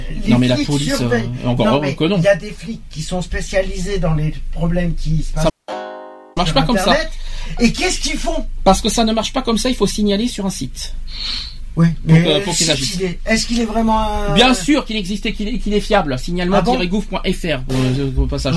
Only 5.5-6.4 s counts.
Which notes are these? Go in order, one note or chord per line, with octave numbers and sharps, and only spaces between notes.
G#3 C4 D4 D#4 F#4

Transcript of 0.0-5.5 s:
Non, mais la police, euh, encore Non, mais que non. Il y a des flics qui sont spécialisés dans les problèmes qui se passent Ça